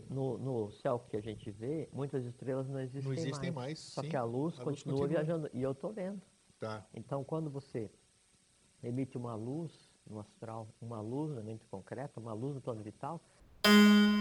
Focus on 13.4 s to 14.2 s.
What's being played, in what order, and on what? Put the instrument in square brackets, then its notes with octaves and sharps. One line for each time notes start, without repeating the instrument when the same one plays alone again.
[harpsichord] G#3